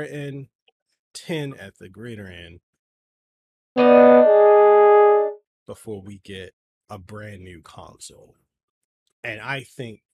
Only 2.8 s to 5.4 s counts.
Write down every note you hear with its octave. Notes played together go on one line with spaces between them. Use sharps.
B3 D4 D#4 D#5
G#4